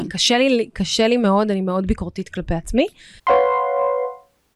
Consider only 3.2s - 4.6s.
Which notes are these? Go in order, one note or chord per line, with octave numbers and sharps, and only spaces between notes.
B4 C#5 F5 F#5 B5 C6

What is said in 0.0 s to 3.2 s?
כי קשה לי, קשה לי מאוד, אני מאוד ביקורתית כלפי עצמי.